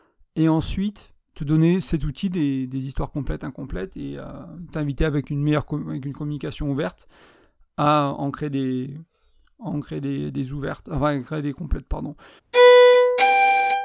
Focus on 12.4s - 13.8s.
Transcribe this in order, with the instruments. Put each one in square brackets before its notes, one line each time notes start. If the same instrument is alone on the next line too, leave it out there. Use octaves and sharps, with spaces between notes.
[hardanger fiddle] B4
G5